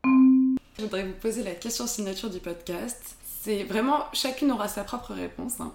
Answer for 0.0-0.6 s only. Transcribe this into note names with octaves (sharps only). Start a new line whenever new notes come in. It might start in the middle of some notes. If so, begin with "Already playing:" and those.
C4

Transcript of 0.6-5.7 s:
Je voudrais vous poser la question signature du podcast. C'est vraiment, chacune aura sa propre réponse, hein.